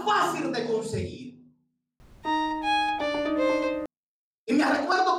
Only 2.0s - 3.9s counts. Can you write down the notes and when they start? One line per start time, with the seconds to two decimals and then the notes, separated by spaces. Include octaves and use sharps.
2.25 D#4 A#5
2.63 G#5
3.00 D4 D5
3.14 D4
3.25 D#4
3.38 C5
3.50 D4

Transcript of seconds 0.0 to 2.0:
fácil de conseguir.